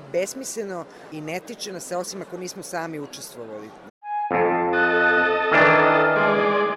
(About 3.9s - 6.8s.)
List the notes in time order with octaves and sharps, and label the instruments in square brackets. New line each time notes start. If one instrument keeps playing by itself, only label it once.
[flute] G#5
[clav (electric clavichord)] F2 [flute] A5
[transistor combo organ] A4 D#5 [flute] F#6
[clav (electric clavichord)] D#3 E3 D4 [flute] F6
[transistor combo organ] G#3 D5 [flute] C6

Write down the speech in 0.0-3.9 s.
besmisleno i ne tiče nas se, osim ako nismo sami učestvovali.